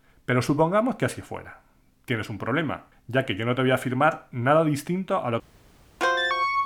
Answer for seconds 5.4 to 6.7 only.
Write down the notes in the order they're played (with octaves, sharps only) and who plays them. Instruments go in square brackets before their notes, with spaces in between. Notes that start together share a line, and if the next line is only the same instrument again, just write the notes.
[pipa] F4 F#4 C5
[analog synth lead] A6
C#6